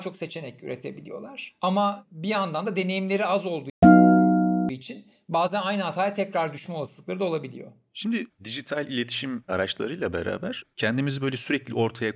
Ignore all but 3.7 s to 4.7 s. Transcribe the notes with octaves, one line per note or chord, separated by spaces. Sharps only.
F#3 B3 D#4 F5